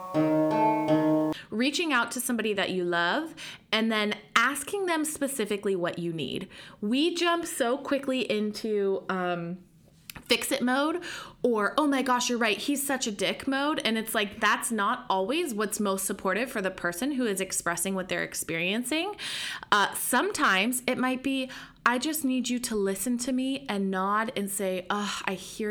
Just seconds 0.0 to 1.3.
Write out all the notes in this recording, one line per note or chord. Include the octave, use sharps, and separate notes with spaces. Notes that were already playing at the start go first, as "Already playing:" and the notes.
Already playing: F#3
D#3
A3
D#3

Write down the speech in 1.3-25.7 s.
reaching out to somebody that you love and then asking them specifically what you need. We jump so quickly into, um, fix it mode or oh my gosh you're right he's such a dick mode and it's like that's not always what's most supportive for the person who is expressing what they're experiencing uh, sometimes it might be I just need you to listen to me and nod and say, Oh, I hear